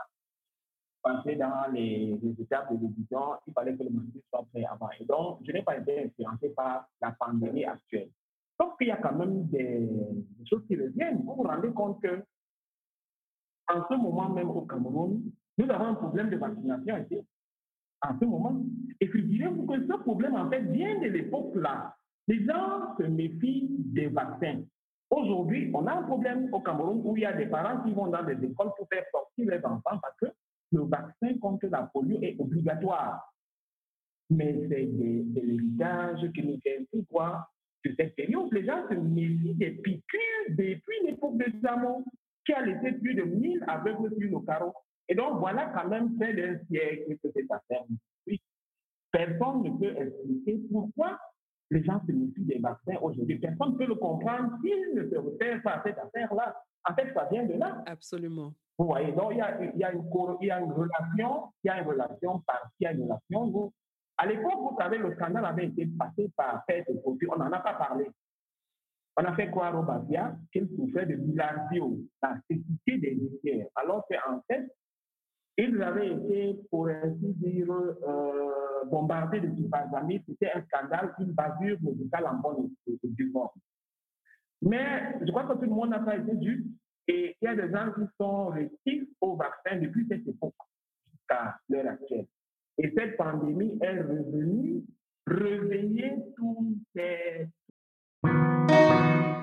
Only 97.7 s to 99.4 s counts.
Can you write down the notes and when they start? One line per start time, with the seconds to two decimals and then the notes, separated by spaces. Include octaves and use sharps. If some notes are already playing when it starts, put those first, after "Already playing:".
98.24 D#3 F3 B3
98.69 D#4 F#4
98.89 D#3 F3 B3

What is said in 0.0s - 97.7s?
Passer dans les, étapes de l'édition, il fallait que le manuscrit soit prêt avant. Et donc, je n'ai pas été influencé par la pandémie actuelle. Sauf qu'il y a quand même des, des, choses qui reviennent. Vous vous rendez compte que, en ce moment même au Cameroun, nous avons un problème de vaccination ici en ce moment. Et dirais que ce problème, en fait, vient de l'époque là. Les gens se méfient des vaccins. Aujourd'hui, on a un problème au Cameroun où il y a des parents qui vont dans des écoles pour faire sortir les enfants parce que le vaccin contre la polio est obligatoire. Mais c'est de, l'héritage qui nous fait voir période, les gens se méfient des piqûres depuis l'époque de Zamon, qui a laissé plus de 1000 aveugles sur nos carreaux. Et donc, voilà quand même près d'un siècle que cette affaire Personne ne peut expliquer pourquoi les gens se méfient des vaccins aujourd'hui. Personne ne peut le comprendre s'ils ne se réfèrent pas à cette affaire-là. En fait, ça vient de là. Absolument. Vous voyez, donc il y a, il y a, une, il y a une relation, il y a une relation une relation. À l'époque, vous savez, le scandale avait été passé par fait de profit. On n'en a pas parlé. On a fait croire au Bafia qu'il souffrait de la cécité des litières, alors qu'en fait, ils avaient été, pour ainsi dire, euh, bombardés de amis. C'était un scandale, une bavure médicale en bonne due forme. Mais je crois que tout le monde n'a pas été juste. Et il y a des gens qui sont rétifs au vaccin depuis cette époque jusqu'à l'heure actuelle. Et cette pandémie est revenue réveiller tous ces,